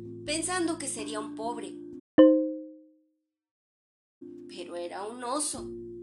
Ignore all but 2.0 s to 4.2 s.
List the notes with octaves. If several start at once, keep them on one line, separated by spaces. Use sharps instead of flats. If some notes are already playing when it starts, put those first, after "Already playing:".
D#4 C5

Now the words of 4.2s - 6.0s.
pero era un oso,